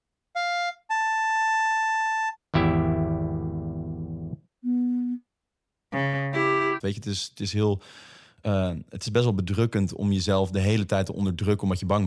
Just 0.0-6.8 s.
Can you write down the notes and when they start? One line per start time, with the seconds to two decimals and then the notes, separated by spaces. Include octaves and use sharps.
0.36 F5
0.90 A5
2.54 G#1 E2 E4 G4 E5
4.64 B3
5.92 C#3
6.34 E4 G4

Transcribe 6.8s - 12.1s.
Weet je, het is, het is heel. het is best wel bedrukkend om jezelf de hele tijd te onderdrukken omdat je bang